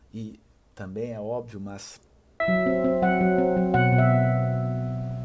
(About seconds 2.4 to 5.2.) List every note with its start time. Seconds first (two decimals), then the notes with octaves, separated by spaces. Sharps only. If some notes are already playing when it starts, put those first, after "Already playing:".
Already playing: E5
2.48 F#3
2.66 C4
2.84 C4
3.02 F#3 F#5
3.20 F#3
3.38 C4
3.57 F#3
3.74 B2 F#5
3.92 B2
3.98 E5